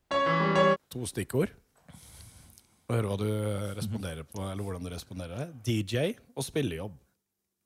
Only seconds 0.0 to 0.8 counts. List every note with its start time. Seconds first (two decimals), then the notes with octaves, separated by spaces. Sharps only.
0.11 C#4 C#5
0.26 E3
0.40 G3
0.55 G3 C#5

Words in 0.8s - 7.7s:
to stikkord og høre hva du responderer på, eller hvordan du responderer. DJ og spillejobb.